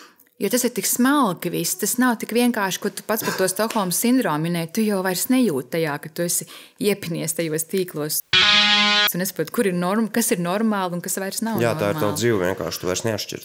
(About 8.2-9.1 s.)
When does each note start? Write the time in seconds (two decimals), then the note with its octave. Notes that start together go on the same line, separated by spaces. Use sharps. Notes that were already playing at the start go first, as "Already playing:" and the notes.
8.34 F#3
8.41 G#3